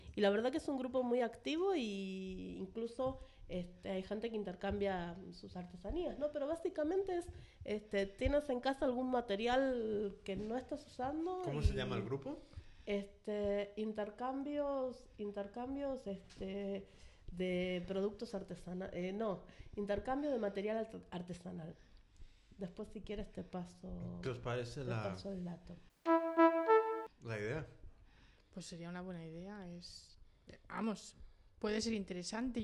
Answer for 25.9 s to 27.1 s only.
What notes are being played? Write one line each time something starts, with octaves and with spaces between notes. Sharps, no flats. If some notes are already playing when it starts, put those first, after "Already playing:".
E4
E4
A4